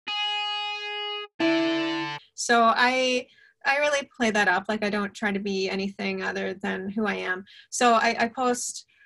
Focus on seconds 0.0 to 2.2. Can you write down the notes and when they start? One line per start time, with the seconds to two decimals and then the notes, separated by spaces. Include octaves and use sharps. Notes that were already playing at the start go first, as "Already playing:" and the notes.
0.08 G#4
1.40 E4 A4 D5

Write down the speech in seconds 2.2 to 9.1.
So I I really play that up. Like I don't try to be anything other than who I am. So I, I post